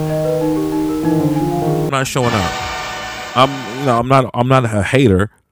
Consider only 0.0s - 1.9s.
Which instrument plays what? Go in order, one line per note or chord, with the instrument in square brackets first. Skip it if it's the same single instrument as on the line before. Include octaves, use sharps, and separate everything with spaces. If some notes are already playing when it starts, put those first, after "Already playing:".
Already playing: [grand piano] D#3
[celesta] D#5
B4
D#4
G4
D#4
A#4
[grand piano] E3 [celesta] D#4
[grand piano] D#3
[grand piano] D3 [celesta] C5
[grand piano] F3 [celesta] G#5
[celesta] F5
[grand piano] D#3
[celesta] G#4